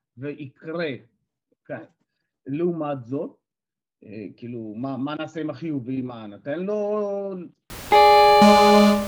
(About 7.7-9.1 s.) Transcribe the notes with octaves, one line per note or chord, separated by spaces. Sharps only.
G#4 D5
G#3